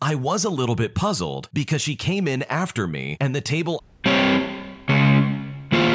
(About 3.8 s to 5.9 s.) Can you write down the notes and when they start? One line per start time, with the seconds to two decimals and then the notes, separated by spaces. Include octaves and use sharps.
4.06 G3 C4 G4 C#5
4.89 C#3 G#3 C#4
5.72 D#3 A#3 F4 C5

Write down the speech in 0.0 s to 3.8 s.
I was a little bit puzzled because she came in after me and the table